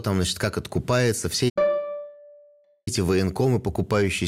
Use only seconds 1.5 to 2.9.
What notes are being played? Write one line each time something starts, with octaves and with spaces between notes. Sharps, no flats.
D5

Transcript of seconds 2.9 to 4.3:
эти военкомы, покупающие